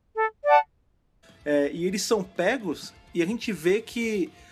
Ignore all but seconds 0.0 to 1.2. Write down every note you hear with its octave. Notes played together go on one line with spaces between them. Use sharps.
A4
D5 F#5 A5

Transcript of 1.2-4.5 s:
é, e eles são pegos e a gente vê que